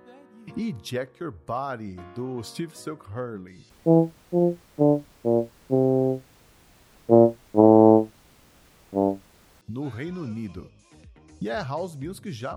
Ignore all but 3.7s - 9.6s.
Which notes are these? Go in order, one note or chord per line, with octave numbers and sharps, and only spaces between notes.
E3
F3
D3
A#2
C3
A#2
A2
G2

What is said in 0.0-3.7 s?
E Jack Your Body, do Steve Silk Hurley,